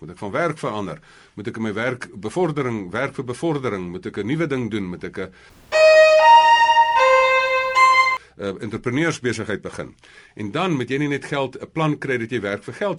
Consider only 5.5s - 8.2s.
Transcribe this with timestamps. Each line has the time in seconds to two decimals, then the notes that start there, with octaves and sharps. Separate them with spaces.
5.72 D#5
6.21 A#5
6.96 C5
7.75 C6